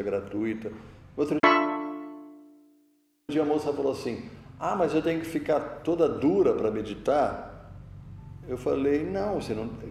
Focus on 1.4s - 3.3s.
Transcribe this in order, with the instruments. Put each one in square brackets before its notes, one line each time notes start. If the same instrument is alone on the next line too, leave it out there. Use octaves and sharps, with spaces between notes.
[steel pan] D4 F4 A4 E5 B5 C#6